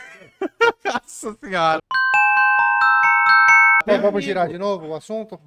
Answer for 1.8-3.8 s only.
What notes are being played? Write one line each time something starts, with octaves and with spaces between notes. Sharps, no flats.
C6 G6
G#5 E7
C6 G6
A#5
E6 G6
A#5 C#7
E6 G6
A#5 C#7